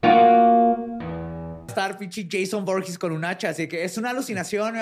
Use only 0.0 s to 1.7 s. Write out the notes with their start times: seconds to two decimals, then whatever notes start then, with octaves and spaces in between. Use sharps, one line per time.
0.03 A#3 F4 F#4
1.00 E2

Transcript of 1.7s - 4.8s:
estar pinche Jason Borges con un hacha, así que es una alucinación.